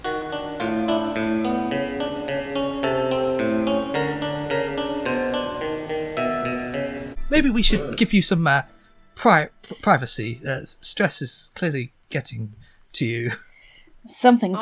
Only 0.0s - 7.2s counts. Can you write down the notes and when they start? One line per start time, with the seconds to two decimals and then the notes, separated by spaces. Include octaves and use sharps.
0.04 D#3 F#4
0.32 D4
0.60 A2 F4
0.88 D4 E4
1.16 A2
1.45 B3
1.71 C#3
2.00 D4
2.28 C#3
2.56 C#4
2.83 C3 A4
3.11 C4
3.39 A2
3.67 C#4
3.94 D3 A#4
4.22 D4
4.50 C#3 A#4
4.78 D4
5.05 B2 C5
5.34 D4
5.61 D#3
5.89 D#3
6.17 B2 E5
6.45 B2
6.74 C#3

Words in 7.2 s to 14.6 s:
maybe we should give you some uh, pri- privacy. Uh, stress is clearly getting to you. Something's